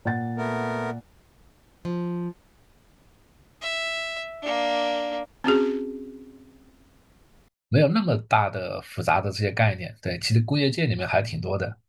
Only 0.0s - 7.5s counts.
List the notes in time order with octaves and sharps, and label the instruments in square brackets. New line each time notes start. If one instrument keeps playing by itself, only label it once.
[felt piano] A#2 F#5 A6
[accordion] A3 B3 A#4
[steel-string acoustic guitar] F3
[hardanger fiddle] E5
A#3 D4
[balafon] C4 C#4 F#4 G#4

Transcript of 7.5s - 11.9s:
没有那么大的复杂的这些概念。对，其实工业界里面还挺多的。